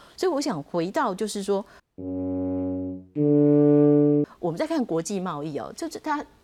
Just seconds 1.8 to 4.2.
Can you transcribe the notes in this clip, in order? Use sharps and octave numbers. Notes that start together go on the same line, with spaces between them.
F#2
D3